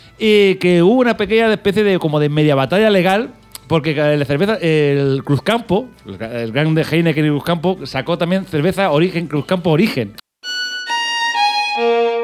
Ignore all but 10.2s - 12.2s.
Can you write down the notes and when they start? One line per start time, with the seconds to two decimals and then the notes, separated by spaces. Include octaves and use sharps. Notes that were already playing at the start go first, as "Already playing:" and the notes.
10.45 F#6
10.88 A#5
11.37 G#5
11.78 A#3